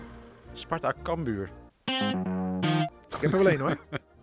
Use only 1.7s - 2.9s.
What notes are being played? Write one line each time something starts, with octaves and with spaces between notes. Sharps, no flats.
C4
G#2
F#2
F#2
D#3 F3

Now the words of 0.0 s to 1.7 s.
Sparta Cambuur.